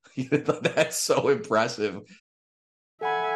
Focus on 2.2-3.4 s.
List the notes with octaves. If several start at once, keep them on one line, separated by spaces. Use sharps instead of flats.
A4 E5 F#5 G#5 B5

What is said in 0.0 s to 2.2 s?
that's so impressive.